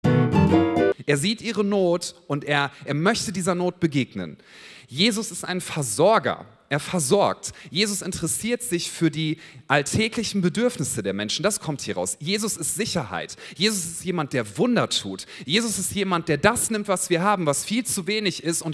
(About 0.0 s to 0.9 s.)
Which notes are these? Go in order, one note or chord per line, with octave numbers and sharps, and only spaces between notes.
B2 D3 D#3 A3 B3
F2 D#3 G3 A5
D#4 E4 A#4 C#5 F5
G4 B4 D5 F5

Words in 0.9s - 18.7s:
Er sieht ihre Not und er, er möchte dieser Not begegnen. Jesus ist ein Versorger. Er versorgt. Jesus interessiert sich für die alltäglichen Bedürfnisse der Menschen. Das kommt hier raus. Jesus ist Sicherheit. Jesus ist jemand, der Wunder tut. Jesus ist jemand, der das nimmt, was wir haben, was viel zu wenig ist und